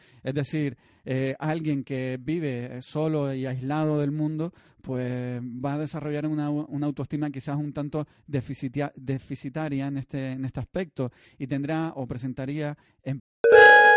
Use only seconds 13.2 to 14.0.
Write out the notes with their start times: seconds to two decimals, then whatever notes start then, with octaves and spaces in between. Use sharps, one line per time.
13.44 A#4
13.52 A4 B4 G#5